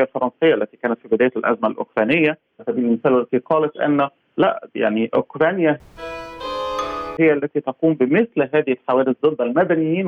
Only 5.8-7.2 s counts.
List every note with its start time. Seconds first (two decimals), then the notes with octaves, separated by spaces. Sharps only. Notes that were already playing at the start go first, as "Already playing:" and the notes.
5.98 E4 B4
6.41 D4 G#4 C5
6.79 E3 D#6